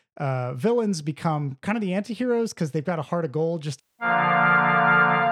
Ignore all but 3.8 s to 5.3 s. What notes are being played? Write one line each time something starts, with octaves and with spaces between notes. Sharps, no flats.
D3 F3 A#3 F5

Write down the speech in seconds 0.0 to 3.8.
uh, villains become kind of the anti-heroes because they've got a heart of gold just